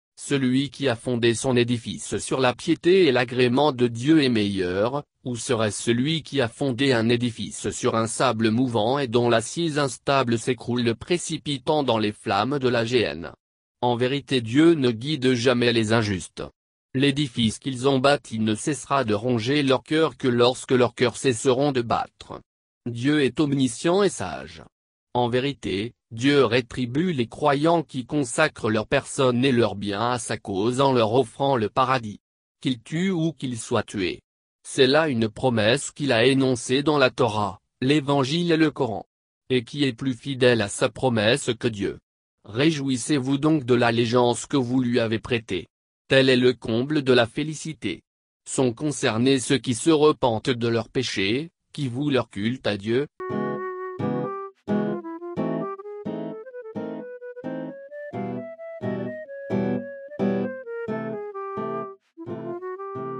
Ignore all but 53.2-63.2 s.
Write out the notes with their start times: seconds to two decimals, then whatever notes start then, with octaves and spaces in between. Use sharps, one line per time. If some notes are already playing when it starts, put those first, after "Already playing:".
Already playing: F#4
53.29 C#3 E3 G#3 B3
53.99 C#3 E3 G#3 B3 G4
54.12 F#4
54.22 G4
54.68 C#3 E3 G#3 B3 F#4
54.85 F4
55.03 E4
55.20 F4
55.37 E3 A3 C4 D#4 F#4
55.60 G4
55.78 G4
55.83 G#4
56.05 E3 A3 C4 D#4 G#4
56.29 A4
56.45 C5
56.52 B4
56.63 A4
56.74 E3 A3 C4 D#4 A#4
56.98 B4
57.21 B4
57.35 B4
57.43 E3 A3 C4 D#4 C5
57.66 C#5
57.90 D5
58.12 E2 B2 G3 B3 E4 F5
58.35 E5
58.58 E5
58.81 E2 B2 G3 B3 E4 D#5
58.98 D5
59.04 D#5
59.27 C#5
59.50 E2 B2 G3 B3 E4
60.10 D5
60.19 E2 B2 G3 B3 E4 C#5
60.42 C5
60.65 A#4
60.88 C3 E3 A3 A4
61.11 G#4
61.33 G4
61.57 C3 E3 A3
62.17 E4
62.26 C3 E3 A3 F4
62.37 E4
62.43 F4
62.60 F#4
62.77 G4
62.95 C3 E3 A3